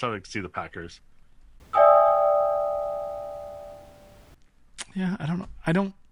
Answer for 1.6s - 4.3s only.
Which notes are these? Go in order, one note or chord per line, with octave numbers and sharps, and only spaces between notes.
D5 E5 G5 G#5 D#6 E6